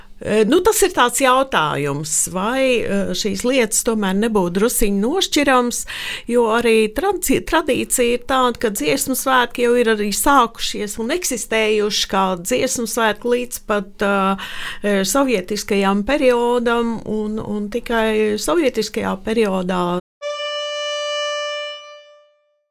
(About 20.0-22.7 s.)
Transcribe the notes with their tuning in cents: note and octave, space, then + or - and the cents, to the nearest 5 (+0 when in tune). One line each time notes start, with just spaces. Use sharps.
D5 +10